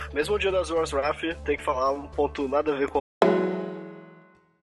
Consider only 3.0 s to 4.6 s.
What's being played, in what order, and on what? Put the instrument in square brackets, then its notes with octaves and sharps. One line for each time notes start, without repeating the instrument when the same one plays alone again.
[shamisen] E3 [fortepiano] F#3 G#3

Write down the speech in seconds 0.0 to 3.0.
Mesmo o dia das Wars Wrath, tem que falar um ponto nada a ver com